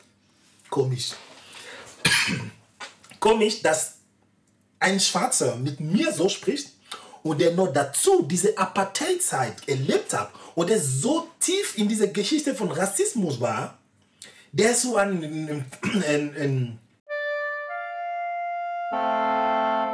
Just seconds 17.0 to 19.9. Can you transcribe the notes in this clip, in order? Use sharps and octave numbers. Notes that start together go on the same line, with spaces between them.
D5
F5
A3 C4 A4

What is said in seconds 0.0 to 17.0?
Komisch. Komisch, dass ein Schwarzer mit mir so spricht und der noch dazu diese Apartheid-Zeit erlebt hat und der so tief in dieser Geschichte von Rassismus war, der so ein, ein, ein,